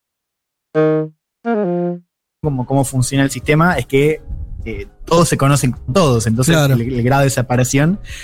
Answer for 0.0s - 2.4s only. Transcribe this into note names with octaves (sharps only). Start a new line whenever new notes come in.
D#3
A#3
G#3
F3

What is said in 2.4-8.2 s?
Como cómo funciona el sistema, es que eh, todos se conocen con todos, entonces Claro. el, el grado de separación.